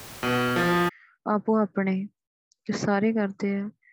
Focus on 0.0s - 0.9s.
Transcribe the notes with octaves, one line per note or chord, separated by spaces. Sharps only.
B2
F3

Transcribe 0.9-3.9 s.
ਆਪੋ ਆਪਣੇ ਸਾਰੇ ਕਰਦੇ ਆ।